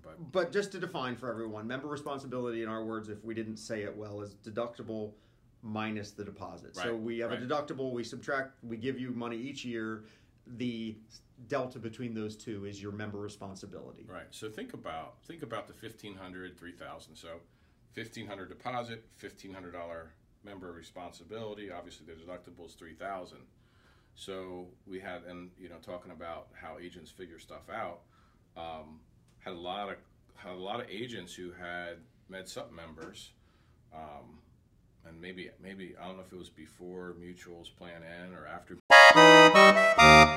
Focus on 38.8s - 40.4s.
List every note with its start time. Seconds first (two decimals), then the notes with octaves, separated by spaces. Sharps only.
38.91 C#5 D#5 F5 G#5 A#5 B5
39.16 E3 D#4 B5 D#6
39.55 G3 D#5 C#6 E6
39.76 E5
39.98 D#2 F5 A#5 D6 D#6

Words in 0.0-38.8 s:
But but just to define for everyone, member responsibility in our words, if we didn't say it well, is deductible minus the deposit. Right, so we have right. a deductible, we subtract, we give you money each year. The delta between those two is your member responsibility. Right. So think about think about the 1500 3000 So 1500 deposit, $1500 member responsibility, obviously the deductible is 3000 so we had, and you know, talking about how agents figure stuff out, um, had a lot of had a lot of agents who had MedSup members, um, and maybe maybe I don't know if it was before Mutuals Plan N or after